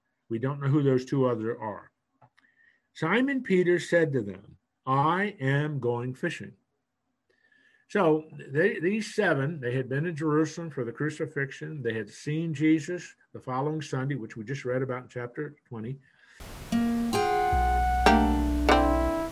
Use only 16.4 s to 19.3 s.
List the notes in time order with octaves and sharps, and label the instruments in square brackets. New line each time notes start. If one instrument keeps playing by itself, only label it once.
[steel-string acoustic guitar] A#3
[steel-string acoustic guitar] F4 G#4 G5 [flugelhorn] F#5
[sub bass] B1
[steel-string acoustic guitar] A3 D4 [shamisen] A#3 G4
[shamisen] D3 C4 [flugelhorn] E4